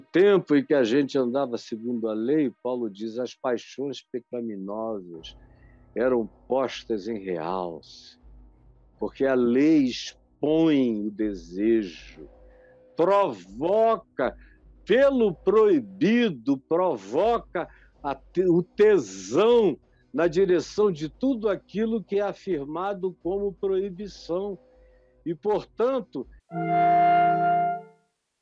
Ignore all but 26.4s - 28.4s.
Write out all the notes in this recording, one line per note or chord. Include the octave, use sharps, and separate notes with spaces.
E3 G3 A4 F5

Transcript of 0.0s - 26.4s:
tempo em que a gente andava segundo a lei, Paulo diz, as paixões pecaminosas eram postas em realce, porque a lei impõe o desejo, provoca, pelo proibido, provoca o tesão na direção de tudo aquilo que é afirmado como proibição. E, portanto,